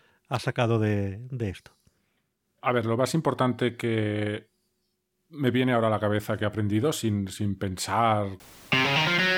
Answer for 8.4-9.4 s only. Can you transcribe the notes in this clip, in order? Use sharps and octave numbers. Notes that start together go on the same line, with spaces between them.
C3
C#3
D#3
F3
F#3